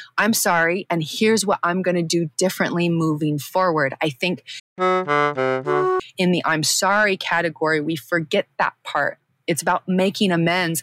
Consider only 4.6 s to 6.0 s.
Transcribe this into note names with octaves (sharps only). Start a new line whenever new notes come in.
F#3
D3
C3
D3 F#4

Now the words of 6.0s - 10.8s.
in the I'm sorry category, we forget that part it's about making amends.